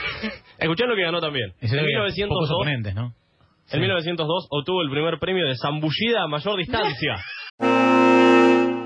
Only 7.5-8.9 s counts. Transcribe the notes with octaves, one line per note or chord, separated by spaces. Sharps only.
A#2 C4